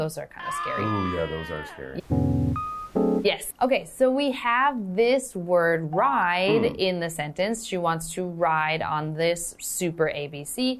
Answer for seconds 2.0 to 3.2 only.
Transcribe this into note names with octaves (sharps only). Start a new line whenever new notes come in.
E2 G#2 B2 D3 B3 C#4
D#6
F#3 A3 C4 D4 G#4 A4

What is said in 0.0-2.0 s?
Those are kind of scary. Oh, yeah, those are scary.